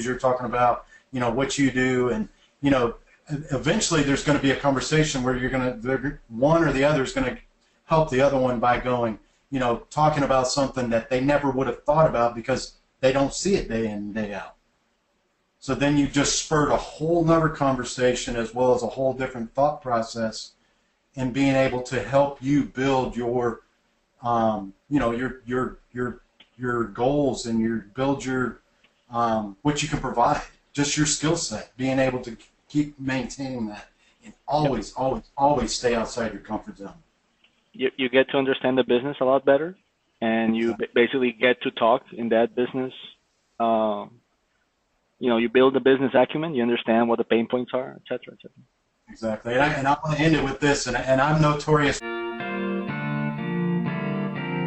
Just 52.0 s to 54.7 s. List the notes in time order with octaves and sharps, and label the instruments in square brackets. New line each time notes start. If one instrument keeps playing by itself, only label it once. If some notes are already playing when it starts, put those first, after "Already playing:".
Already playing: [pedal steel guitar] A#3 F4 A#4
G3 A#3 F4 C5
D3 A3 D4 A4
D3 F3 A#3
D3 G3 A#3 E4 A4
D3 F3 C4 G4 A#4